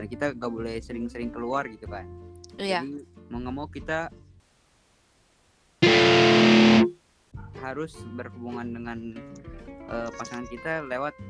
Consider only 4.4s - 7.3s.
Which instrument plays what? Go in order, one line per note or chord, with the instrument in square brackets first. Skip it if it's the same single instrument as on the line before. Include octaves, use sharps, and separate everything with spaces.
[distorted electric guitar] A3 F4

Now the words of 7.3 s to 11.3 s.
harus berhubungan dengan uh, pasangan kita lewat